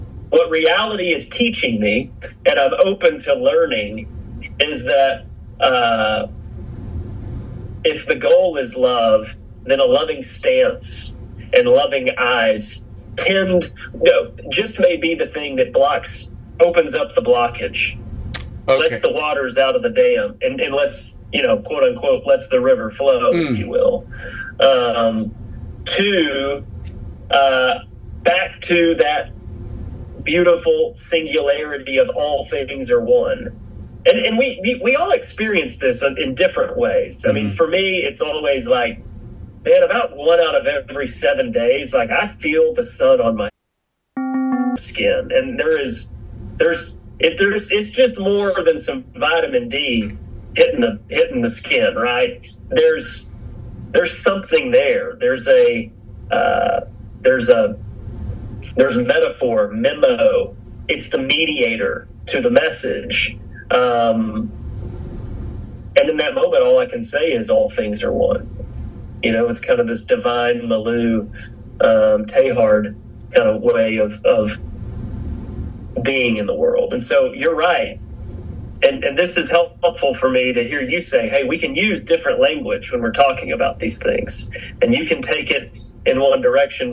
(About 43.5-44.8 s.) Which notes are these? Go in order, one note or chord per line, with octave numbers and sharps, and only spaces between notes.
C4
C4
B3